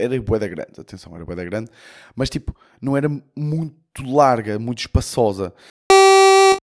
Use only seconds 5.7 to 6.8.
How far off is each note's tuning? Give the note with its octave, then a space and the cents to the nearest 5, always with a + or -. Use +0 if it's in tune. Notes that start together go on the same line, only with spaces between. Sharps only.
G4 -25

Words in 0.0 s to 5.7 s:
Era bué da grande, atenção, era bué da grande, mas tipo, não era muito larga, muito espaçosa.